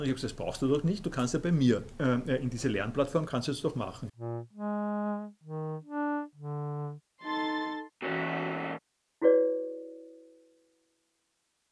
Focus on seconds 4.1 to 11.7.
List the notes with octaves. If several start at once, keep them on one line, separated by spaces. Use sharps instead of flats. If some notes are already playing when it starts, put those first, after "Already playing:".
A#2
G#3
D#3
D4
D3
D#4 A4 C6 A6
A#2 E3 C#4 F#4 E5
E4 F#4 G#4 B4 C#5 D5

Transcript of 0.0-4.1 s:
Und ich habe gesagt, das brauchst du doch nicht, du kannst ja bei mir in diese Lernplattform, kannst du es doch machen.